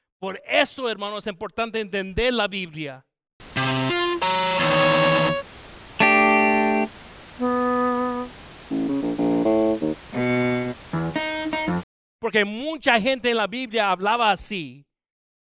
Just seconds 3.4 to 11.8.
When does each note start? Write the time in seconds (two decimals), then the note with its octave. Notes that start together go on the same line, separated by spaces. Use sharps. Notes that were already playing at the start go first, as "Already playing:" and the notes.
3.57 C3
3.89 F4
4.22 C#5 A#5
4.59 E2 D#3 C#5
6.00 A3 D4 G4
7.39 B3
8.71 A1
8.89 C#3
9.03 A#1
9.18 A#1
9.45 A2
9.81 D#2
10.13 B2
10.93 E2
11.16 D#4
11.53 D#4
11.68 F2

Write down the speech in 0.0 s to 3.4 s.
Por eso, hermanos, es importante entender la Biblia.